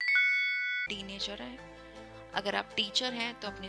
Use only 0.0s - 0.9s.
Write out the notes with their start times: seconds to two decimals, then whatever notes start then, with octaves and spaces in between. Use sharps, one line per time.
0.01 B6
0.08 C#7
0.15 F#6